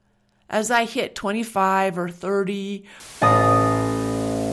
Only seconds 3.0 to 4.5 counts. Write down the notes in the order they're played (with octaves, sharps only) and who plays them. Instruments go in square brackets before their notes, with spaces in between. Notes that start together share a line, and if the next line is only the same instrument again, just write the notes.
[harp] A1 A5 A#5 D#6